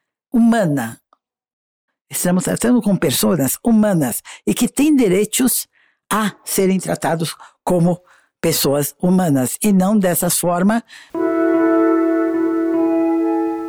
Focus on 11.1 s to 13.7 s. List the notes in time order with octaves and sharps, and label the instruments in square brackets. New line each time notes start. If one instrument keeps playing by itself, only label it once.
[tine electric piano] E4 [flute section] F#4 A4 E5
[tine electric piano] E4 [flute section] F#4 A4 E5
[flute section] F#4 A4 E5
[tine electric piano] E4 [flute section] F#4 A4 E5
[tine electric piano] E4 [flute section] A4 E5 G#5
[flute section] A4 E5 G#5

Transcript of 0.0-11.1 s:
humana. Estamos tratando com pessoas humanas e que têm direitos a serem tratados como pessoas humanas e não dessa forma